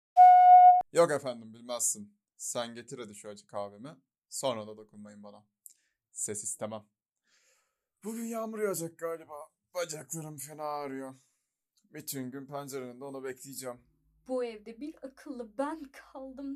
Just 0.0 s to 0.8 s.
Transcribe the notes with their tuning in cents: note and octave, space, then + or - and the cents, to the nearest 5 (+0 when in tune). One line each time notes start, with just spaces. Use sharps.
F#5 -30